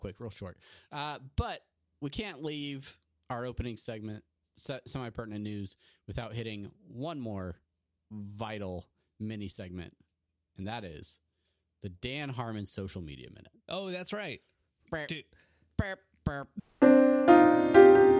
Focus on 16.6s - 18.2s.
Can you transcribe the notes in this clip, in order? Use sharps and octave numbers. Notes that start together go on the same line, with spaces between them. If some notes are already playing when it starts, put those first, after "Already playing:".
C4 D4
D#4 F4
F4 G4
G4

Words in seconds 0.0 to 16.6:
quick, real short. Uh, but we can't leave our opening segment semi pertinent news without hitting one more vital mini segment, and that is the Dan Harmon social media minute. Oh, that's right, dude. Burp, burp,